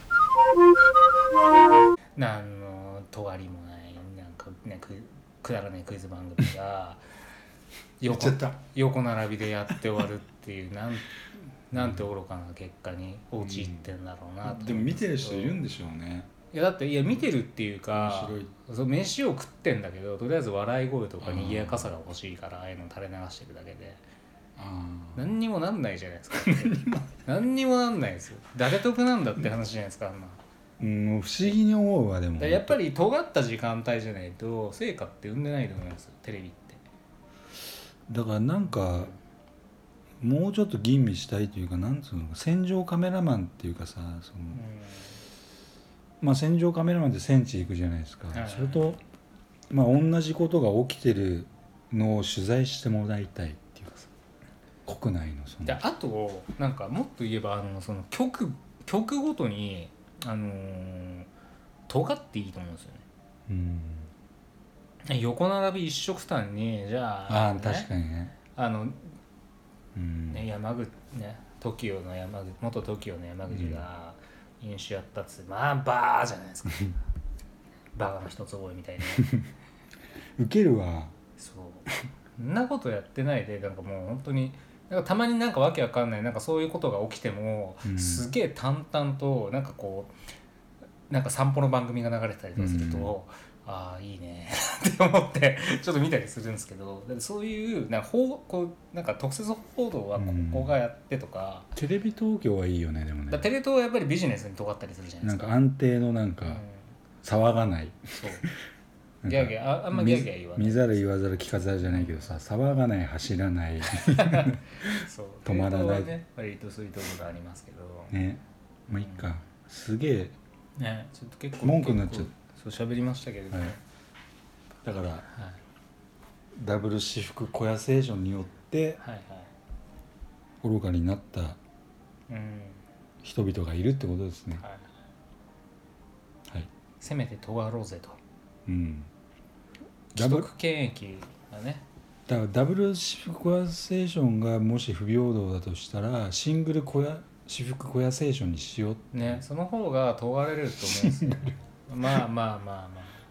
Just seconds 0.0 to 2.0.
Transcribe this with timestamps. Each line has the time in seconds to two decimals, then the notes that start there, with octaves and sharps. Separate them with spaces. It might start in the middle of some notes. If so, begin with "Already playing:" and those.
0.10 F6
0.19 D#6
0.28 C6
0.36 C5 A#5
0.55 F4 C6
0.75 C5 F6
0.93 C5 D#6
1.07 F6
1.12 C5 D#6
1.32 D#4 C6
1.50 F4 A#5
1.70 A#4 A#5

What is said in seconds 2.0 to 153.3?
何のとわりもないなんかねくくだらないクイズ番組が横横並びでやって終わるっていうなんなんて愚かな結果に陥ってんだろうなと、でも見てる人いるんでしょうね。いやだっていや見てるっていうか面白いそう飯を食ってんだけどとりあえず笑い声とか賑やかさが欲しいからああいうの垂れ流してるだけで。何にもなんないじゃないですか。何にも。なんないですよ。誰得なんだって話じゃないですかあんな。うん不思議に思うわでも。やっぱり尖った時間帯じゃないと成果って生んでないと思いますよテレビって。だからなんかもうちょっと吟味したいというかなんつうの戦場カメラマンっていうかさその、まあ戦場カメラマンって戦地行くじゃないですか、それとまあ同じことが起きてるのを取材してもらいたいっていうかさ国内のその。であとなんかもっと言えばあのその曲曲ごとにあのー尖っていいと思うんですよね。うん。横並び一色単にじゃあああ確かにね。あのうん ね山口ね TOKIO の山口元 TOKIO の山口が 飲酒やったっつまあバーじゃないですか。バカの一つ覚えみたいな。ウケるわ。そう。そんなことやってないでなんかもう本当になんかたまになんかわけわかんないなんかそういうことが起きても、うん。すげえ淡々となんかこうなんか散歩の番組が流れてたりとかすると、ああいいね。って思ってちょっと見たりするんですけどそういうなんか報こうなんか特設報道はここがやってとか,、テレビ東京はいいよねでもね。だテレ東はやっぱりビジネスに尖ったりするじゃないですか。なんか安定のなんかうん。騒がない。そう。ギャーギャーああんまギャーギャー言わない。見ざる言わざる聞かざるじゃないけどさ騒がない走らない。そう。止まらない。ね割とそういうところがありますけど。ね。まあいいか。すげえ。ねちょっと結構文句になっちゃう。結構そう喋りましたけれど。も、はい。だからはいダブル私服小屋セーションによってはいはい愚かになったうん人々がいるってことですね。はいはい。せめて尖ろうぜと。うん。ダ既ブ得権益がね。だからダブル私服小屋セーションがもし不平等だとしたらシングル小屋私服小屋セーションにしようって。ねその方が尖れると思うんですよまあまあまあまあ、